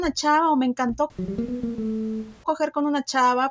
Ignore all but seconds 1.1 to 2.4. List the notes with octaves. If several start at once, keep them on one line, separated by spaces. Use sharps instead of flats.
F#3
G3
A#3
B3
A#3
A3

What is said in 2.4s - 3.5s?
coger con una chava,